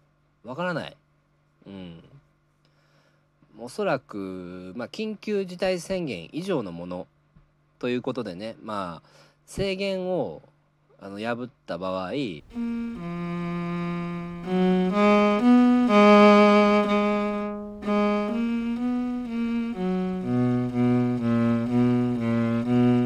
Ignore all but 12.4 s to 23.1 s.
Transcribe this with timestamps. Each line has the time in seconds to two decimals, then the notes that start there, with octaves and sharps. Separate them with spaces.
12.53 A#3
13.00 F3
14.45 F#3
14.93 G#3
15.43 B3
15.91 G#3
16.87 G#3
17.84 G#3
18.32 A#3
18.80 B3
19.29 A#3
19.76 F#3
20.25 B2
20.73 B2
21.22 A#2
21.70 B2
22.19 A#2
22.67 B2